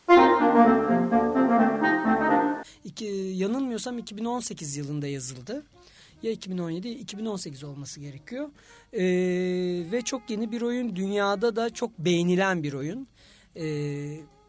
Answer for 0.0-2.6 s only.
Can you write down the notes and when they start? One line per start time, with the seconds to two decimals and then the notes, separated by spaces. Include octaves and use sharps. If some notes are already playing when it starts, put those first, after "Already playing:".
0.09 F4
0.16 D#2 C4 D#4
0.40 D#3 A#3 D4
0.55 A#3
0.64 D2 A3 C4
0.87 C3 A#3
0.90 F3
1.10 D2 A#3
1.34 C3 F3 A3 C4
1.48 A#3
1.58 D2 A3 C4
1.81 C3 F3 C4 D#4
2.04 D2 A3 C4
2.20 D#4
2.28 C3 F3 A#3 D4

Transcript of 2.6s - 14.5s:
İki, yanılmıyorsam 2018 yılında yazıldı. Ya 2017 2018 olması gerekiyor. Ee, ve çok yeni bir oyun. Dünyada da çok beğenilen bir oyun. Ee,